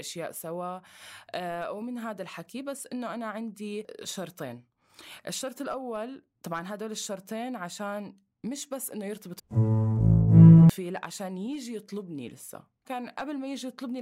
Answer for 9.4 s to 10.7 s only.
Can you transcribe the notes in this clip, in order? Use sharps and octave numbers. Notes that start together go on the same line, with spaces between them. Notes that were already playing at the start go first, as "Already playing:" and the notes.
A2
A1
E3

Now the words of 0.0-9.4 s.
أشياء سوا. آه ومن هذا الحكي بس إنه أنا عندي شرطين. الشرط الأول طبعا هدول الشرطين عشان مش بس إنه يرتبط